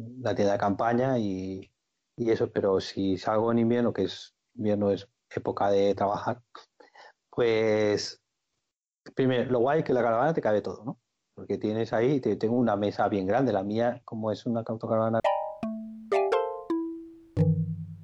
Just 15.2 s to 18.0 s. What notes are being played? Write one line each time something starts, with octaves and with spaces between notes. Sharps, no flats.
D5 D#5 G5 G#5 A#5 B5
A3
G4 D5 E5 F5 G5 G#5
A4 A#4 C5 F5 A5 C6
E4
G2 D#3 E3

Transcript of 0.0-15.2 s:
la tienda de campaña y, eso, pero si salgo en invierno, que es invierno es época de trabajar, pues primero, lo guay es que la caravana te cabe todo, ¿no? Porque tienes ahí, te, tengo una mesa bien grande, la mía, como es una autocaravana